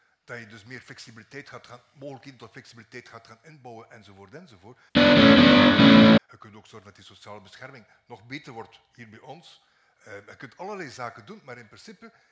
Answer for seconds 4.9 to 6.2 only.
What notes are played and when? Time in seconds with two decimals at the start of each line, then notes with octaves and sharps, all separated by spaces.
4.96 B3 D4
5.17 A3 C#4
5.37 B3 D4
5.79 A3 C#4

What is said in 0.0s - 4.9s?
Dat je dus meer flexibiliteit gaat gaan, mogelijkheden tot flexibiliteit gaat gaan inbouwen, enzovoort, enzovoort.